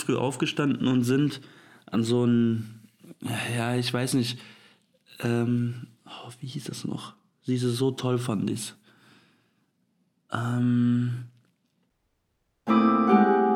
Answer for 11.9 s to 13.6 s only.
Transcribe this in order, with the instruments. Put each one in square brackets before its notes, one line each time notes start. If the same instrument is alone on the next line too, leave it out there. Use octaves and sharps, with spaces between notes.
[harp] A#2 A3 C4 E4 D6 D#6
G#3 G4 F#5